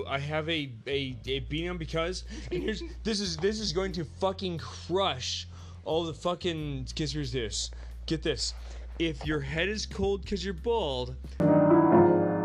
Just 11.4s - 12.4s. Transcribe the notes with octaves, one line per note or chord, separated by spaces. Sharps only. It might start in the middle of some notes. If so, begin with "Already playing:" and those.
Already playing: A1 G2 D#3 F#3 D4
D#4
E4
G#1 G#2 F3 F4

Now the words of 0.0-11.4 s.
I have a a, a beanie on because and here's this is this is going to fucking crush all the fucking. Guess here's this. Get this. If your head is cold because you're bald,